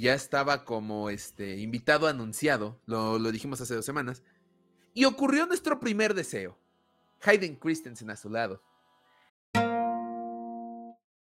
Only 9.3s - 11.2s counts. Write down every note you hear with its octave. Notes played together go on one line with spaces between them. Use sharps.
A#3 F4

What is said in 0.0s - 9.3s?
ya estaba como este invitado anunciado, lo, lo dijimos hace dos semanas, y ocurrió nuestro primer deseo, Hayden Christensen a su lado.